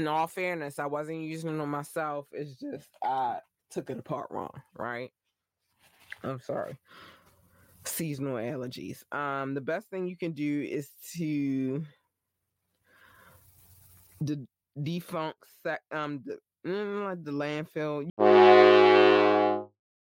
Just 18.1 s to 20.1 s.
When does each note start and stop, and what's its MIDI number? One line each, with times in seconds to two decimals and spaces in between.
18.20 19.59 44
18.20 19.59 66